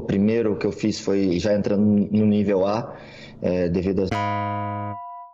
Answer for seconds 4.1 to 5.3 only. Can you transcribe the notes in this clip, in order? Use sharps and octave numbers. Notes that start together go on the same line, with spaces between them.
G#2 F5 B5